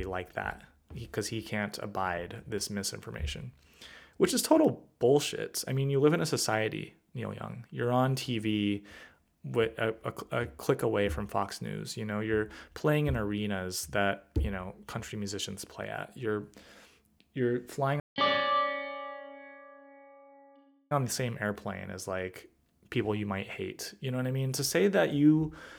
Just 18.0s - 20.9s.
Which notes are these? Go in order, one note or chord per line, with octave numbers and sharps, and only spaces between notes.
C#4 D5